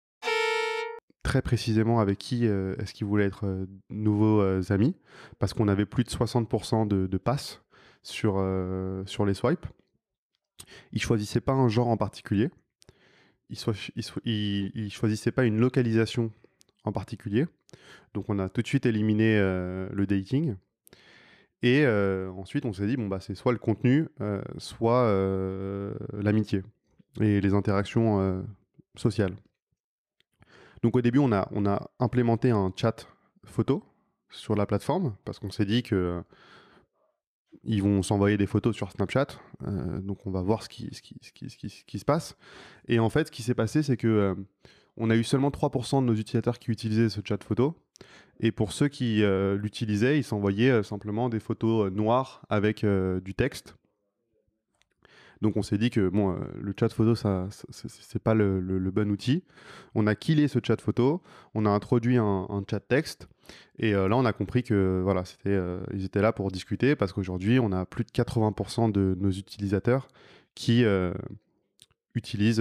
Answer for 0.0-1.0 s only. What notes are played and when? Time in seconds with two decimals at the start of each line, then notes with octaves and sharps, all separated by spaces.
0.23 A4 A#4